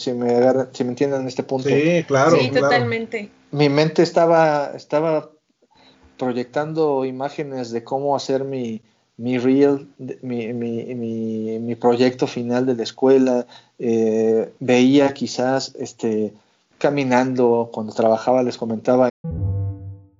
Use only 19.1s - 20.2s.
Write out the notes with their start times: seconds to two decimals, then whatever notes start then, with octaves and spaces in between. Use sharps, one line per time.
19.24 E3
19.31 E2
19.37 G2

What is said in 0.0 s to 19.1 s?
si me agarra, si me entienden en este punto. Sí, claro. Sí, claro. totalmente. Mi mente estaba, estaba proyectando imágenes de cómo hacer mi, mi reel, mi, mi, mi, mi proyecto final de la escuela. Eh, veía quizás este, caminando, cuando trabajaba, les comentaba